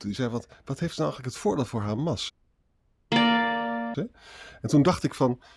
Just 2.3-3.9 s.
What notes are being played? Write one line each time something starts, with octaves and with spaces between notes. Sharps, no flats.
A#3 D5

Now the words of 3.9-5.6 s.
Hè? En toen dacht ik van,